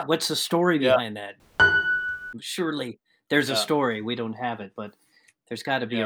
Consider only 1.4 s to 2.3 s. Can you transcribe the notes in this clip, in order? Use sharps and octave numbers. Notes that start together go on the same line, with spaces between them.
F#6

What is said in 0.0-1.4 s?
what what's the story Yeah. behind that.